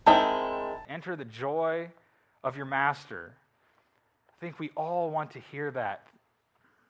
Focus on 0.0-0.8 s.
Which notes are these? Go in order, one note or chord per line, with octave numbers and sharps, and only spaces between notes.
D#3 G#3 C4 E4 A5